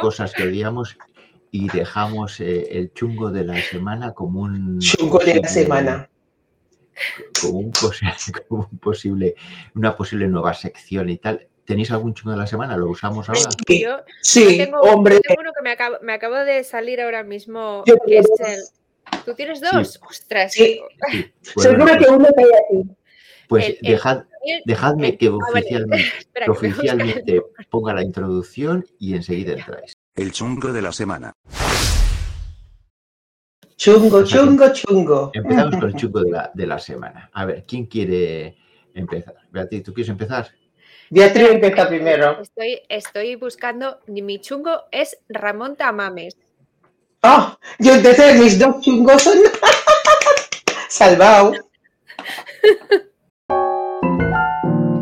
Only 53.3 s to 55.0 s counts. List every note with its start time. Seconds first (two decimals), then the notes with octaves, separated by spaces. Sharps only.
53.49 F#4 C#5 D#5 G5 G#5 C#6
54.03 F3 C4 B5 E7
54.18 A1 E3 A#4 F#6 C7
54.31 F#5 A5 F6
54.63 A#2 D#3 F3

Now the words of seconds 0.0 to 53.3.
cosas que odiamos y dejamos eh, el chungo de la semana como un Chuco de la semana. como un posible, como un posible, una posible nueva sección y tal. ¿Tenéis algún chungo de la semana? ¿Lo usamos ahora? Sí, Yo, Sí, yo tengo, hombre. yo tengo uno que me acabo, me acabo de salir ahora mismo, Yo que es tengo el... ¿Tú tienes dos? Ostras. Sí. Sí. Pues, Seguro que uno cae aquí. pues el- dejad, el- dejadme que Ah, Espera, que oficialmente ponga la introducción y enseguida entráis. El chungo de la semana. Chungo, chungo, chungo. Empezamos con el chungo de la, de la semana. A ver, ¿quién quiere empezar? Beatriz, ¿tú quieres empezar? Beatriz empieza primero. Estoy, estoy buscando, mi chungo es Ramón Tamames. Ah, yo entonces mis dos chungos son salvado.